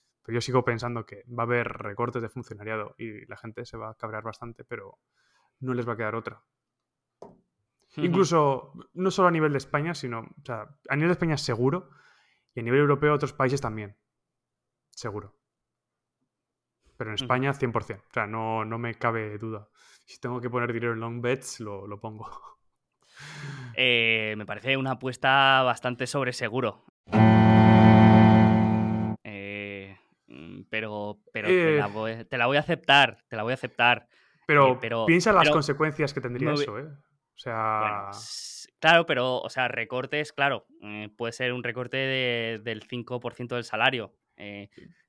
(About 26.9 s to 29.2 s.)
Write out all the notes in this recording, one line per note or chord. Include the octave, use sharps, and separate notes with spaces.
F2 A2 F#3